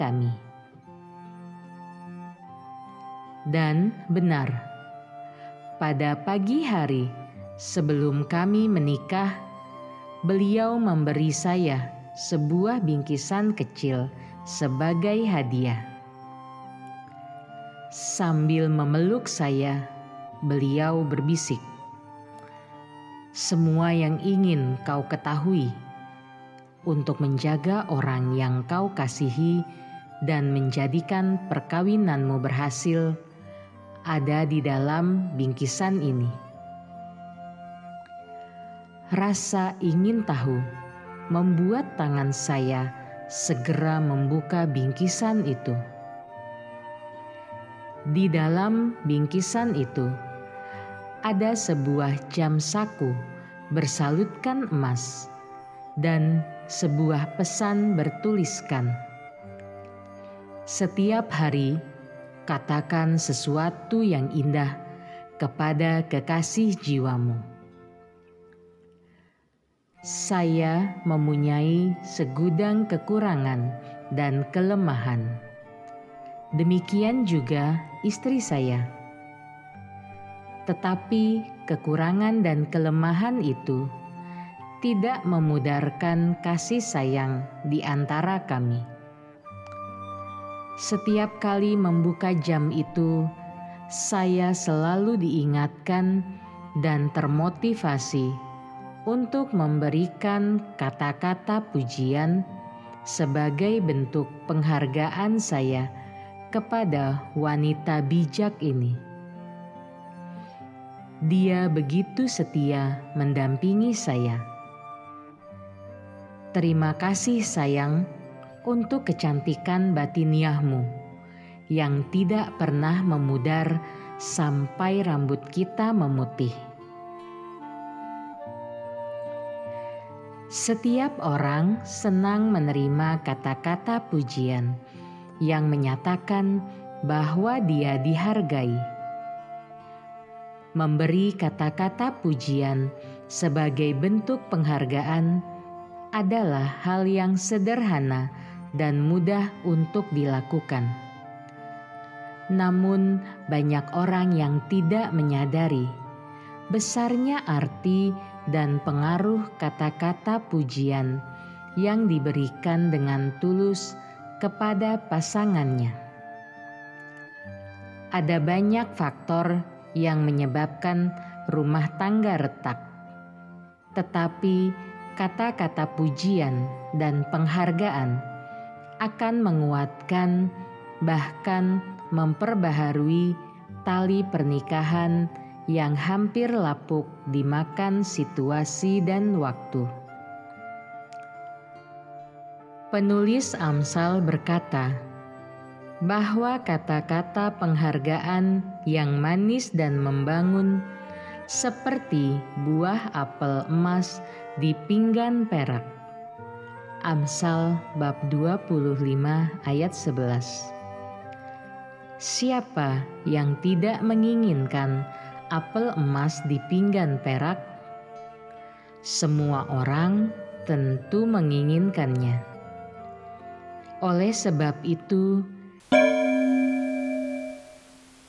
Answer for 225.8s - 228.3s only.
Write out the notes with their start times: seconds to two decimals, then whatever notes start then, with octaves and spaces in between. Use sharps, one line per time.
225.92 C4 D5 D#5 D7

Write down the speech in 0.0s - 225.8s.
kami. Dan benar, pada pagi hari sebelum kami menikah, beliau memberi saya sebuah bingkisan kecil sebagai hadiah. Sambil memeluk saya, beliau berbisik, "Semua yang ingin kau ketahui untuk menjaga orang yang kau kasihi dan menjadikan perkawinanmu berhasil ada di dalam bingkisan ini." Rasa ingin tahu membuat tangan saya segera membuka bingkisan itu. Di dalam bingkisan itu ada sebuah jam saku bersalutkan emas dan sebuah pesan bertuliskan: "Setiap hari katakan sesuatu yang indah kepada kekasih jiwamu." Saya mempunyai segudang kekurangan dan kelemahan. Demikian juga istri saya. Tetapi kekurangan dan kelemahan itu tidak memudarkan kasih sayang di antara kami. Setiap kali membuka jam itu, saya selalu diingatkan dan termotivasi untuk memberikan kata-kata pujian sebagai bentuk penghargaan saya kepada wanita bijak ini. Dia begitu setia mendampingi saya. Terima kasih sayang untuk kecantikan batiniahmu yang tidak pernah memudar sampai rambut kita memutih. Setiap orang senang menerima kata-kata pujian yang menyatakan bahwa dia dihargai. memberi kata-kata pujian sebagai bentuk penghargaan adalah hal yang sederhana dan mudah untuk dilakukan. Namun, banyak orang yang tidak menyadari besarnya arti dan pengaruh kata-kata pujian yang diberikan dengan tulus kepada pasangannya. Ada banyak faktor yang menyebabkan rumah tangga retak, tetapi kata-kata pujian dan penghargaan akan menguatkan, bahkan memperbaharui tali pernikahan yang hampir lapuk dimakan situasi dan waktu. Penulis Amsal berkata bahwa kata-kata penghargaan yang manis dan membangun seperti buah apel emas di pinggan perak. Amsal bab 25 ayat 11 Siapa yang tidak menginginkan apel emas di pinggan perak, semua orang tentu menginginkannya. Oleh sebab itu,